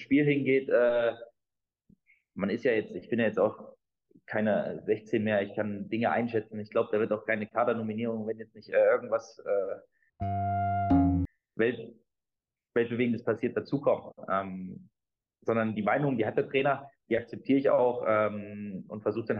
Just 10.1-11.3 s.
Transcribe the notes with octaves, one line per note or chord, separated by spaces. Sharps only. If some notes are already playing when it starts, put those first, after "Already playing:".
G2 F5
F2 E3 C#4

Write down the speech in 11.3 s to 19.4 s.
Welt, Weltbewegendes passiert, dazukommen. Ähm, sondern die Meinung, die hat der Trainer, die akzeptiere ich auch ähm, und versuche dann